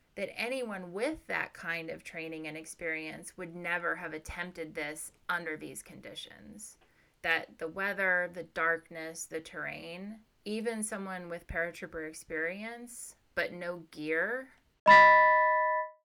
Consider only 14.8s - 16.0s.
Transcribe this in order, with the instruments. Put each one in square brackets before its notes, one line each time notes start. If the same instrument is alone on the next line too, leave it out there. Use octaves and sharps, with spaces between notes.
[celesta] D#5 B5 A6 B6